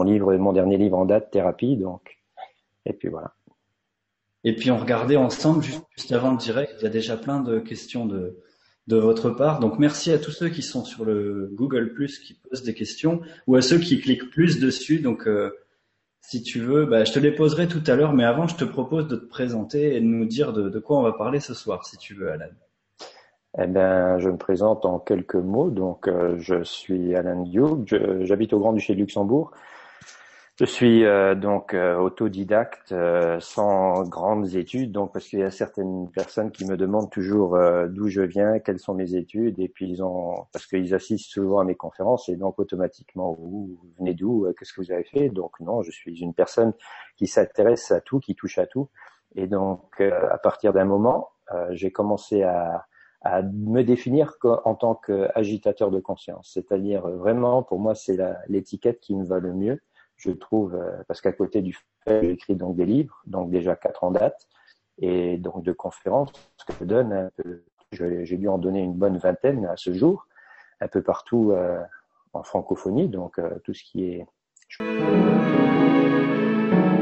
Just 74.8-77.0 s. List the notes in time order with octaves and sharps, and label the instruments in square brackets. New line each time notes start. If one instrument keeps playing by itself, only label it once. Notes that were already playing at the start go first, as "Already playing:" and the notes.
Already playing: [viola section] A3 E4 B4
[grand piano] D#3
G#3
D#3 F#3
D#3
[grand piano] D#3 [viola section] B3 D#4 G#4 C#5
[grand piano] C#3
D#3
C#3 E3
[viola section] A3 E4 A4
[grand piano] D#3 F#3